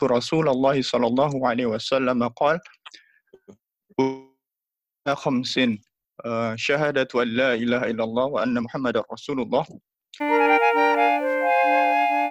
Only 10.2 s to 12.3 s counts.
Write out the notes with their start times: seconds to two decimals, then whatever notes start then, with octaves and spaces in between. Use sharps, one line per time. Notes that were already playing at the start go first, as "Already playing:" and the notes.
Already playing: D4
10.29 A#4 A#5
10.39 G#5
10.48 G5
10.59 F5 G#5
10.73 D4 G5 A#5
10.95 F5 G#5
11.19 C5
11.41 F5 G#5
11.63 D4
12.09 D4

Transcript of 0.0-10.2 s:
رسول الله صلى الله عليه وسلم قال خمس آه، شهادة أن لا إله إلا الله وأن محمد رسول الله